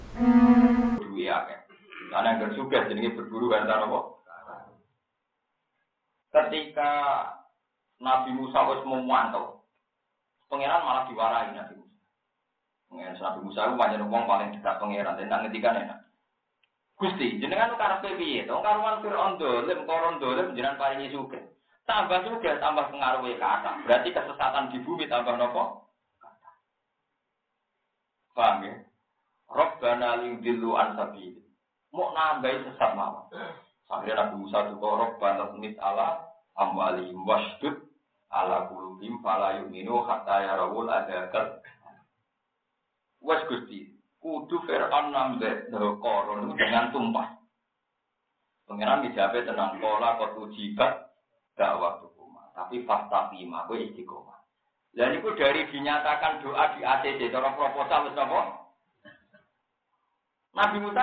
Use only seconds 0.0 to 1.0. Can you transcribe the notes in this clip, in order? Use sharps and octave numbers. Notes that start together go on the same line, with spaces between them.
A#3 B3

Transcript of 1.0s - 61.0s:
duwe akeh. Karena yang juga jenenge berburu kan apa? Ketika Nabi Musa harus memantau Pangeran malah diwarai Nabi Musa. Pangeran Nabi Musa itu banyak uang paling dekat pangeran tentang ngetikan enak. Gusti, jenengan karena piye? Dong karuan Fir'aun dolim, koron dolim, jenengan paling juga. Tambah juga, tambah pengaruhnya kata. Berarti kesesatan di bumi tambah nopo? Paham ya? Robbana lingdilu an sabili. Mau nambahin sesat mawar. Sampai Nabi Musa juga Robbana mit ala amwali wasdud ala kulubim fala yu'minu hatta yarawul adakat wes Gusti kudu Fir'aun nambe koron dengan tumpah Pengiran dijawab tenang pola kot ujibat dakwah tukuma. Tapi fakta bima gue istiqomah. Dan itu dari dinyatakan doa di ACC, cara proposal wis apa? Nabi Musa